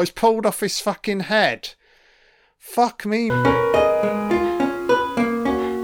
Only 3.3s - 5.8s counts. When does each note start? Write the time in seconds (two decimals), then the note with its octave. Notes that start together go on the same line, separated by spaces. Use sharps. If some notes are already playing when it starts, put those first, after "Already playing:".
Already playing: B2 B4
3.45 C#4 A#4
3.74 G#4 D#5
4.03 G#3
4.31 F4
4.60 C#4
4.89 B4
5.17 A#3
5.45 C#4 F#4